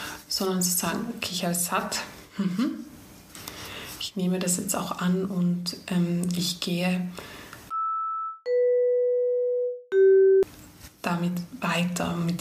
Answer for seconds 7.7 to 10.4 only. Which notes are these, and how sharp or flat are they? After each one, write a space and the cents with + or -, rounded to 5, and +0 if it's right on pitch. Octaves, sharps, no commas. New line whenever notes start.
E6 -5
B4 -5
G4 -30